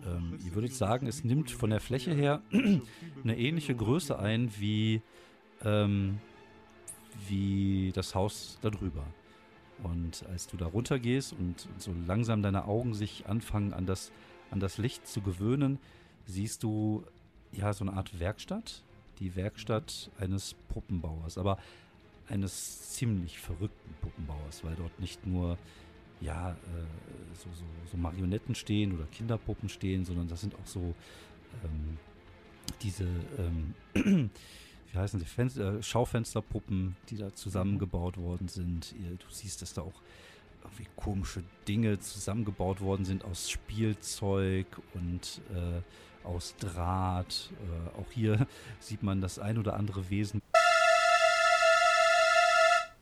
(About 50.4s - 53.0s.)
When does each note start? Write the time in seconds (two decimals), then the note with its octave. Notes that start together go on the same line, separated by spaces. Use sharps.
50.54 E5 F5 E6 F6 A6